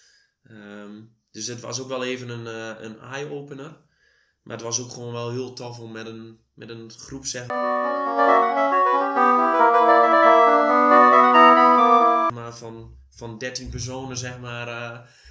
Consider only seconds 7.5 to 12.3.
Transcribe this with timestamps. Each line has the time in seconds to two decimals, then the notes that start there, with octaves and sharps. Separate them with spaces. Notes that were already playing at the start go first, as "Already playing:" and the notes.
Already playing: B3 D5
7.62 F#4
7.83 C#4
8.05 A#3
8.18 D5
8.27 F#4 E5
8.42 F#5
8.50 C#4
8.56 E5
8.71 F#4 C#5
8.86 B4
8.93 C#4
9.00 G4
9.15 B3 G4
9.37 E4 G4
9.53 B4
9.59 A#3 A#4
9.73 B4
9.81 E4
9.88 D5
10.03 E4 E5
10.12 D5
10.22 A#3 E5
10.47 D4
10.68 B3
10.90 F#4 D5
11.01 D5
11.12 B3 E5
11.23 F#5
11.34 E4 A#5
11.56 B3 B5
11.78 A#3 D6
12.00 E4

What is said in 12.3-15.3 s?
maar, van, van 13 personen zeg maar,